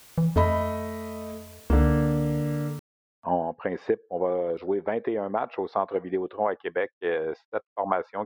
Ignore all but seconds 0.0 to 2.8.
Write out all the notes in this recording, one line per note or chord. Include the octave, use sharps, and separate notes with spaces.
E3
F2 A3 D#5 B5
C#2 D3 A#3